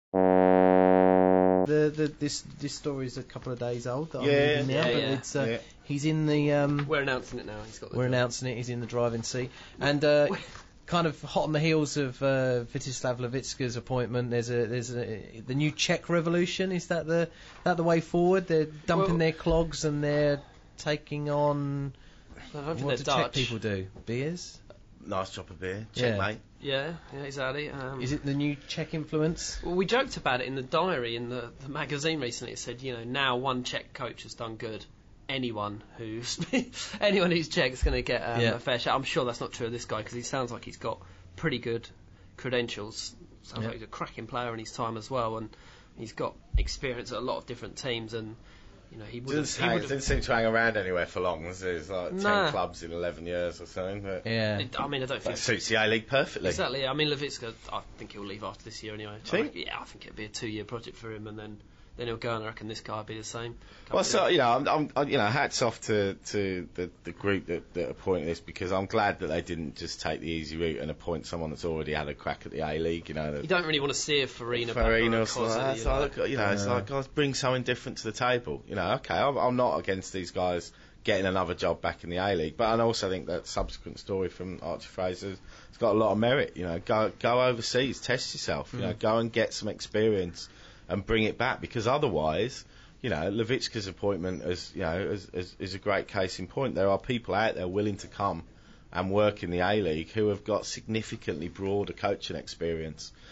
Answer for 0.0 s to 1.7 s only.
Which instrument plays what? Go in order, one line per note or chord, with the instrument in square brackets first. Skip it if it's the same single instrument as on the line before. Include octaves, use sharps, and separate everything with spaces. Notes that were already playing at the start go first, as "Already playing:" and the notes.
[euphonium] F#2